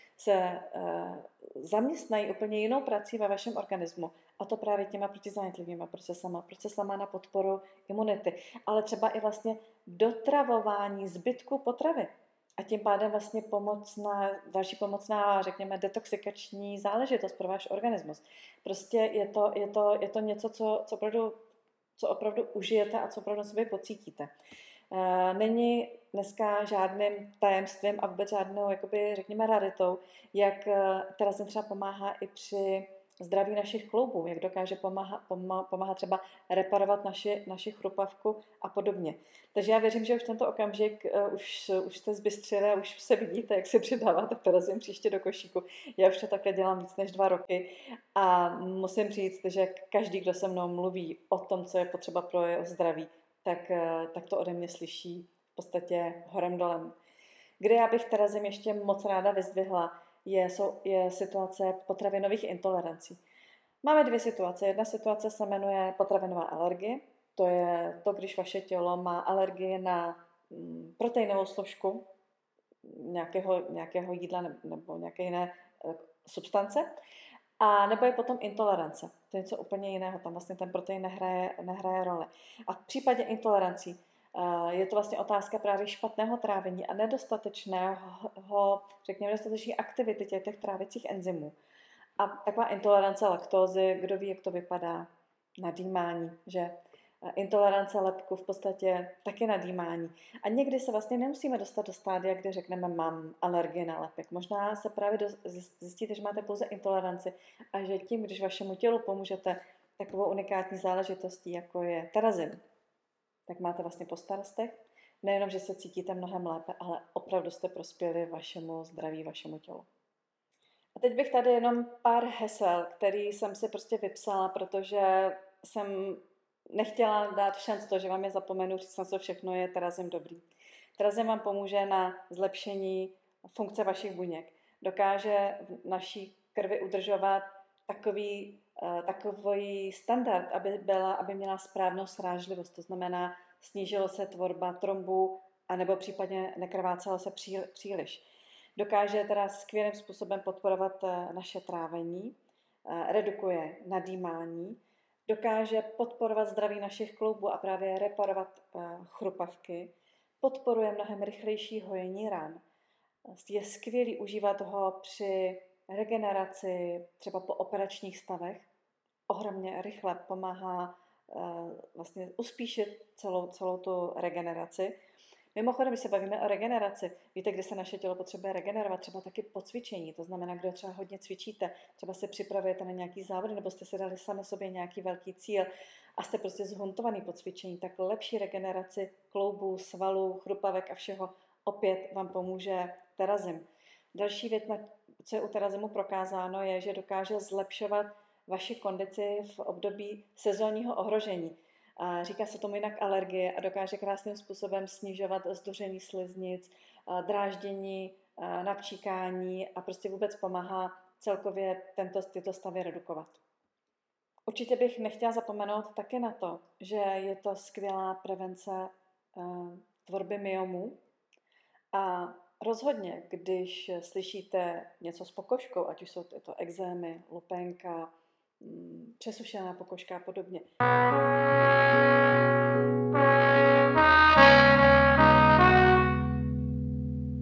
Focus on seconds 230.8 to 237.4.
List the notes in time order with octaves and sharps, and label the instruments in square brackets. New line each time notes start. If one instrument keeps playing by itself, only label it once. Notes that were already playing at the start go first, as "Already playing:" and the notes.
Already playing: [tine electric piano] B2 [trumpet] B3
[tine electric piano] B3 G#4 [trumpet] C#4
[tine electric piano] B2
B3 G#4
B2
B3 G#4
[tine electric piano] B2 [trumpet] C#4
[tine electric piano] B3 G#4
[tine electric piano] D#2 [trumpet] D#4
[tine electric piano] C#3 G#3 B3 [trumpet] C#4
[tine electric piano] D#2 [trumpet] C#4
[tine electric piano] C#3 G#3 B3 [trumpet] D#4
[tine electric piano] D#2 [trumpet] F#4